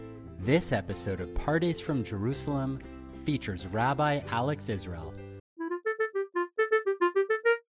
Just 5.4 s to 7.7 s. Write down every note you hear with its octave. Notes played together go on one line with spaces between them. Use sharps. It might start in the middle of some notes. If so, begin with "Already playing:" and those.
E4
F4
A4
A4
G4
F4
A4
A4
G4
F4
G4
A4
A#4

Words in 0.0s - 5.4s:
This episode of Pardes from Jerusalem features Rabbi Alex Israel